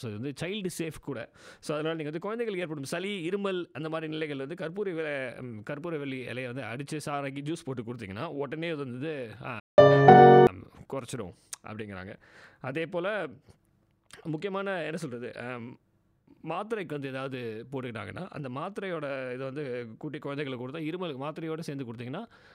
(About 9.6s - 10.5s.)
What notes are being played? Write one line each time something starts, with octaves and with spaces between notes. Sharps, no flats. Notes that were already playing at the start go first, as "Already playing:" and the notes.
C#3 D5
F#3 A#3 F#5